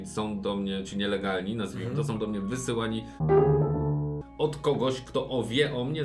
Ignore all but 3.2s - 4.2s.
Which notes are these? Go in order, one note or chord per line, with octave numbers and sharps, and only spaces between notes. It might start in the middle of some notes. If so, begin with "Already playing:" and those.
Already playing: D#2
G4
D2 G#4
A4
D2